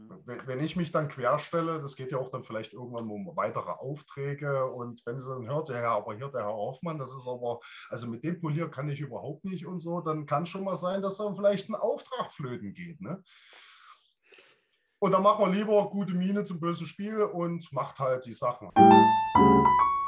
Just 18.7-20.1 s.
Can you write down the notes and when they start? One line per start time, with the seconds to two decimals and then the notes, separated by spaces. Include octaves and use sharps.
18.76 A2 G3 G5
18.91 A5
19.35 D2 C#3 G3 B5
19.65 B5
19.79 C#6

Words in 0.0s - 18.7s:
Wenn ich mich dann querstelle, das geht ja auch dann vielleicht irgendwann um weitere Aufträge und wenn sie dann hört, ja, ja, aber hier der Herr Hoffmann, das ist aber, also mit dem Polier kann ich überhaupt nicht und so, dann kann schon mal sein, dass dann vielleicht ein Auftrag flöten geht. Ne? Und dann macht man lieber gute Miene zum bösen Spiel und macht halt die Sachen